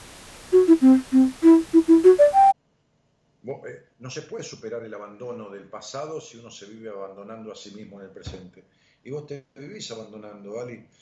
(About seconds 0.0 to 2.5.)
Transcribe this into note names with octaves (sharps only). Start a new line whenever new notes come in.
F#4
E4
C4
C4
E4
E4
E4
F#4
D5
G5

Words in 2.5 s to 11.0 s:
Eh, no se puede superar el abandono del pasado si uno se vive abandonando a sí mismo en el presente. Y vos te vivís abandonando, Ali.